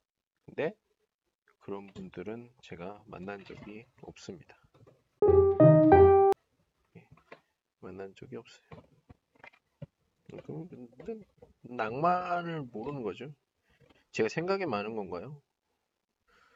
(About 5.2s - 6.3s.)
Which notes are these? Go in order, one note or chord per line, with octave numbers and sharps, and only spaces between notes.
G#4
F2 G4
C3 D#3 D#4 D#5
F2 G4 G5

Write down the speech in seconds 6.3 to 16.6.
예. 만난 적이 없어요. 그럼, 근데 낭만을 모르는 거죠. 제가 생각이 많은 건가요?